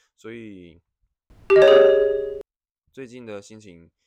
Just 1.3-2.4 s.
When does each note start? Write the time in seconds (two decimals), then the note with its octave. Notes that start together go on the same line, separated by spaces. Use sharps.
1.50 G4
1.56 D#5
1.62 C#5
1.68 G#4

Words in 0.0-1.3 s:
所以